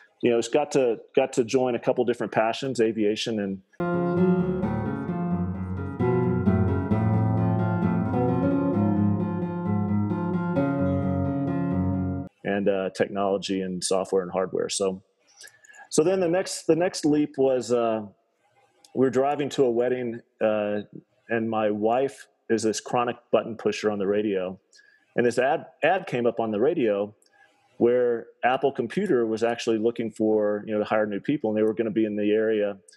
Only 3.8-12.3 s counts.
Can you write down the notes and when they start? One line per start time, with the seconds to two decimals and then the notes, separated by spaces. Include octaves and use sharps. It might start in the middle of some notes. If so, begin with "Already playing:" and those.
Already playing: F3 F4
3.94 C#3
4.16 F3 F#3
4.39 D2
4.62 D2 A2 A3
4.86 C#3
5.08 F3
5.31 F#2
5.55 F#2
5.77 C#3
6.00 B2 F3 B3
6.23 F#2
6.46 F#2 A2 A3
6.68 C#3
6.91 F2 A2 A3
7.13 F2
7.37 F3
7.59 F3
7.82 F2 A2 A3
8.05 F2
8.13 B2 B3
8.28 F3
8.42 C#3 C#4
8.51 F3
8.73 G#2 F3 F4
8.96 G#2
9.20 F3
9.42 F3
9.65 G#2
9.88 G#2
10.10 F3
10.33 F3
10.56 C#3 F3 C#4
10.78 F#2
11.02 F#2
11.25 D3
11.47 F3
11.71 F#2
11.93 F#2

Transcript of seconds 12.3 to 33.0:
and uh, technology and software and hardware. So, so then the next the next leap was uh, we were driving to a wedding, uh, and my wife is this chronic button pusher on the radio, and this ad ad came up on the radio where Apple Computer was actually looking for you know to hire new people, and they were going to be in the area